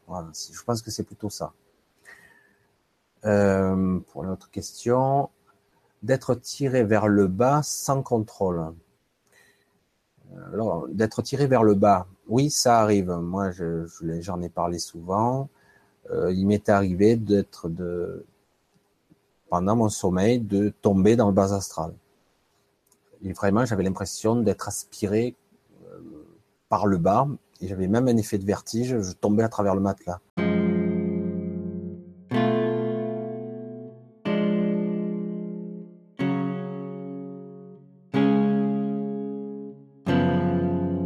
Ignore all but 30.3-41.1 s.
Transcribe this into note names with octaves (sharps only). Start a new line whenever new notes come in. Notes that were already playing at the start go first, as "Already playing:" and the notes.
F#2 F3 G#3
B2 A3 F4
F3 G#3 D4
C#3 F#3 C#4
C#3 G#3 C#4 G#4
F#2 C#3 F3 B3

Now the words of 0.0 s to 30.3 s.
Je pense que c'est plutôt ça. Euh, pour l'autre question, d'être tiré vers le bas sans contrôle. Alors, d'être tiré vers le bas, oui, ça arrive. Moi, j'en ai parlé souvent. Euh, il m'est arrivé d'être de pendant mon sommeil de tomber dans le bas astral. Et vraiment, j'avais l'impression d'être aspiré euh, par le bas et j'avais même un effet de vertige. Je tombais à travers le matelas.